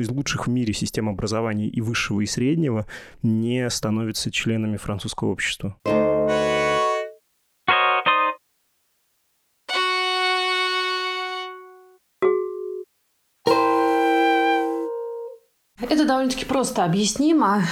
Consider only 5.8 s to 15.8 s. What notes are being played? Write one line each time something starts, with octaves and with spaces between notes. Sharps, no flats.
D2 D#4 A4 C5 D#5
F#4 B4 C#5
F#4 A#4 C5 C#5 D#5
D#4 C5 D5 C6 D#6
F#4 F#5
F#4 G#4
E4 A#4 C5 G5